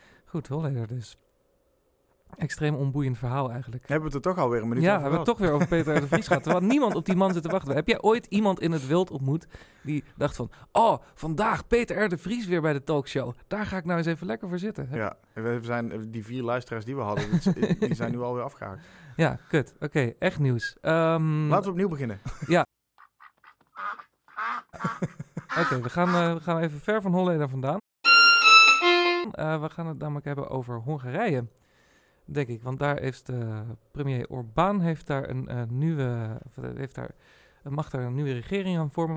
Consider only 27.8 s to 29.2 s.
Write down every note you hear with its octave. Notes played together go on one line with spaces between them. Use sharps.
F6
E6
F4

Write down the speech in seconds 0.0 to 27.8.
Goed, Holleder dus. Extreem onboeiend verhaal eigenlijk. Hebben we het er toch alweer een minuut ja, over hebben we het toch weer over Peter R. de Vries gehad. Terwijl niemand op die man zit te wachten. Heb jij ooit iemand in het wild ontmoet die dacht van... Oh, vandaag Peter R. de Vries weer bij de talkshow. Daar ga ik nou eens even lekker voor zitten. Ja, we zijn, die vier luisteraars die we hadden, die zijn nu alweer afgehaakt. Ja, kut. Oké, echt nieuws. Um, Laten we opnieuw beginnen. Ja. Oké, okay, we, gaan, uh, we gaan even ver van Holleder vandaan.